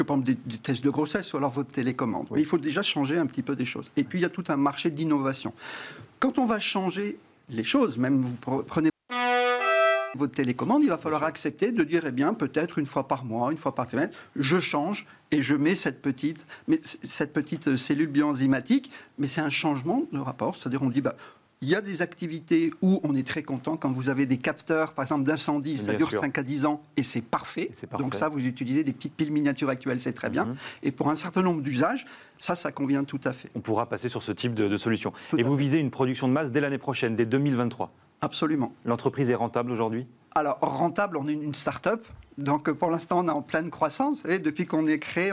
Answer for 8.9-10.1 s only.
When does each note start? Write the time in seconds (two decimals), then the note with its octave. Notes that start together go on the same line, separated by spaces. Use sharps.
9.10 B3
9.59 G4 E5